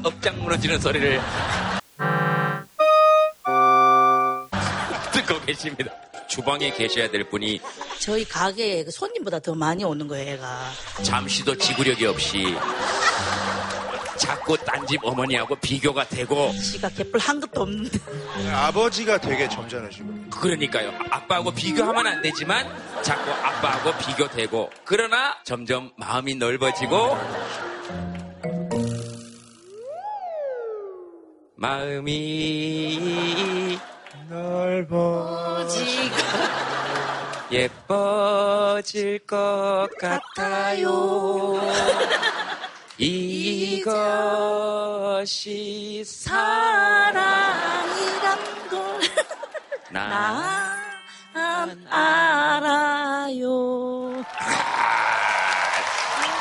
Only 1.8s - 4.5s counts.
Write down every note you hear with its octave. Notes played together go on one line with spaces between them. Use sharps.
A2 D3 E3 G3 C4
D#5 D#6
C3 F#5 D6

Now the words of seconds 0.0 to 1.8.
억장 무너지는 소리를